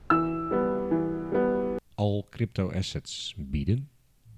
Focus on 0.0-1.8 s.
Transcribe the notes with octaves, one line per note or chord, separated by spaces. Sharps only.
E3 E6
G3 B3
E3
G3 B3